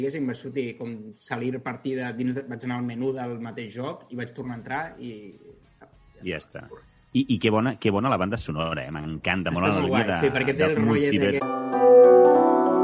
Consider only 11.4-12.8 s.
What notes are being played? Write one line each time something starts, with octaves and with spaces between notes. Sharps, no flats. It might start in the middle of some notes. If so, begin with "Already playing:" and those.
C3 D5
B3 G4
F#3 F#4
D4
C3 E4
F#3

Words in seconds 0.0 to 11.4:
diguéssim, vaig sortir com salir partida, dins de, vaig anar al menú del mateix joc i vaig tornar a entrar i... Ja està. I, i que, bona, que bona la banda sonora, eh? M'encanta molt Està la molt guai, de, sí, perquè té el rotllet multiverso.